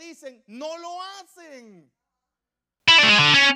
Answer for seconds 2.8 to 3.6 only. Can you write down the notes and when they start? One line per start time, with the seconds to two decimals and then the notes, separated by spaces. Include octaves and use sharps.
2.88 E4
2.99 D4
3.03 A3
3.09 G#3
3.18 D3
3.34 C#4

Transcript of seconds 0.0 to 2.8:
dicen no lo hacen.